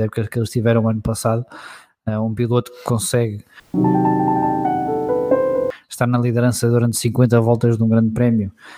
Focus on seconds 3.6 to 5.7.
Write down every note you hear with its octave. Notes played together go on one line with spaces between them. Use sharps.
C3 D#3 F#3
A5
G5
A5
G5
A5
G5
A5
G5
F#5
A4
B4
C5
B4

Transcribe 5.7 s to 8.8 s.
estar na liderança durante 50 voltas de um grande prémio,